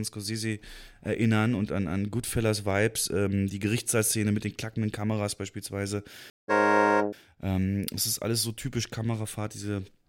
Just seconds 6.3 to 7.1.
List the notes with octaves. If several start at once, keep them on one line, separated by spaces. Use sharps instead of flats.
G#2 A#4 C5 C#5